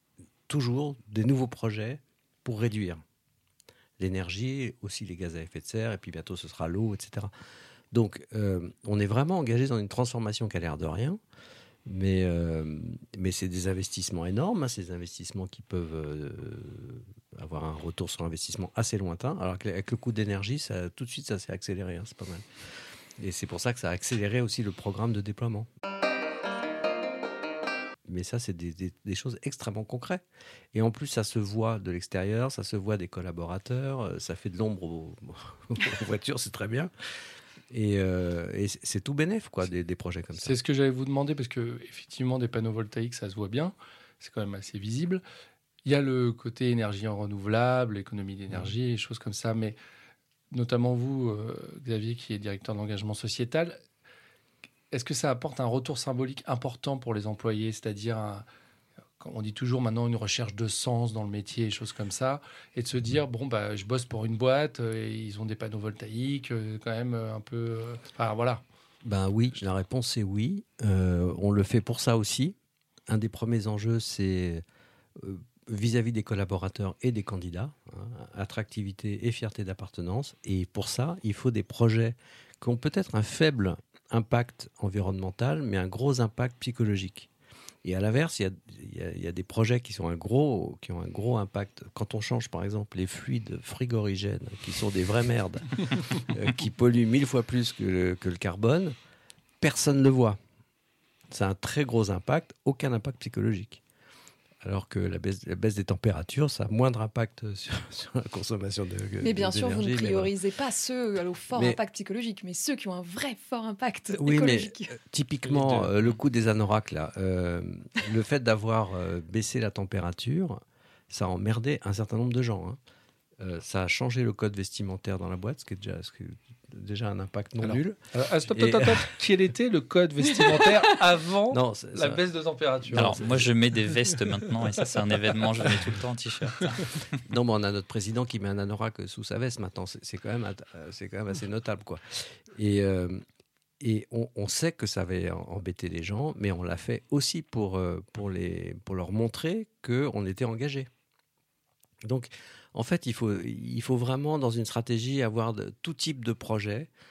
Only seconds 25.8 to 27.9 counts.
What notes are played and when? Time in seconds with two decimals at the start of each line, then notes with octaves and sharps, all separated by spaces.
25.83 G3
26.02 C4 G4 D#5
26.22 D#3
26.43 G3 A#3
26.63 D#3
26.84 A#3 F4 C5 D#5
27.03 C4
27.23 G4 A#4
27.43 D#3
27.63 C4 G4